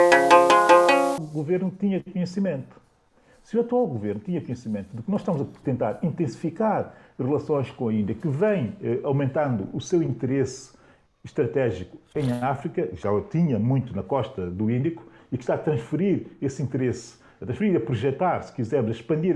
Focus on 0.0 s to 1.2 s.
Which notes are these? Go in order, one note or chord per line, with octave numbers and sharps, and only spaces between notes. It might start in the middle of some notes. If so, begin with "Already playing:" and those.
Already playing: F3
C#3
F3
G#3
F3
C#4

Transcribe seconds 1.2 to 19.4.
governo tinha conhecimento. Se o atual governo tinha conhecimento de que nós estamos a tentar intensificar relações com a Índia, que vem eh, aumentando o seu interesse estratégico em África, já o tinha muito na costa do Índico, e que está a transferir esse interesse a transferir, a projetar, se quisermos, a expandir